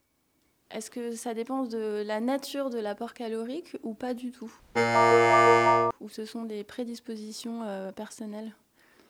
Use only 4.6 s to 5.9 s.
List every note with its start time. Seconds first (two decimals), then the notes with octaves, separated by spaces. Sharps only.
4.77 A#2 A#4
4.95 E5 A#5 D6
5.11 A#4
5.30 E5 A#5 D6
5.47 A#4
5.65 E5 A#5 D6